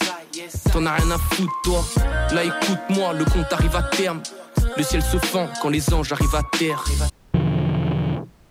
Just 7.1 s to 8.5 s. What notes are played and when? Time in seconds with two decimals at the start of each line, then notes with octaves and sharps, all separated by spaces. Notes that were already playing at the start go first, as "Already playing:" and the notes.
7.34 E2 B2 D3 F3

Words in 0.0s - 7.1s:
T'en as rien à foutre, toi. Là, écoute-moi, le compte arrive à terme. Le ciel se fend quand les anges arrivent à terre.